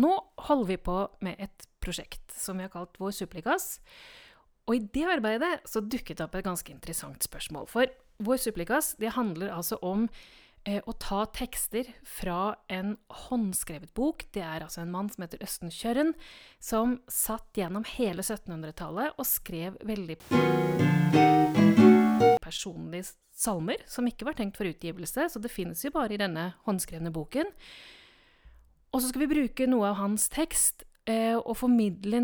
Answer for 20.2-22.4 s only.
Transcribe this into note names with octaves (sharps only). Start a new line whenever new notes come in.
D#3 F#3 B3 C#4 F4
D3 F3
D#3 D#4 G4 A4 F5 F#5
E3 G#3 E4
A3 C#4 D4 F#4
A#4 F#5